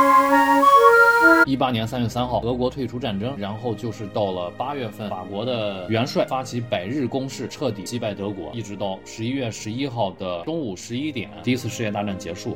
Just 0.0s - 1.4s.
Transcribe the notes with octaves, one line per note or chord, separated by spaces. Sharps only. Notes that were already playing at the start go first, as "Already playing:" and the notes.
Already playing: C#4 C6
C#5 A#5
C#6
A#4
F6
E4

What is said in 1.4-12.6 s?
一八年三月三号，俄国退出战争。然后就是到了八月份，法国的元帅发起百日攻势，彻底击败德国。一直到十一月十一号的中午十一点，第一次世界大战结束。